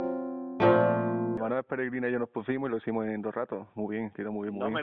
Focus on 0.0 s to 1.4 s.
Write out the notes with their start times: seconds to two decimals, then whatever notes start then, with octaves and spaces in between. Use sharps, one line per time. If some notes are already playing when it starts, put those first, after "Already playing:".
Already playing: F#3 C4 F4
0.60 A#2 F3 A3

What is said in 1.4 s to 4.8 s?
Manuel Peregrina y yo nos pusimos y lo hicimos en dos ratos. Muy bien, quedó muy bien, muy No bien.